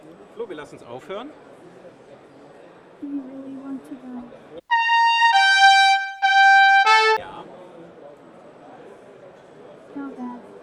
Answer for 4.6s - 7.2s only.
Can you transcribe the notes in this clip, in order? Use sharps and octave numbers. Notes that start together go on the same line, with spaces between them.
A#5
G5
G5
A4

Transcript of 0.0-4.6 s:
Flobi, lass uns aufhören. Do you really want to go?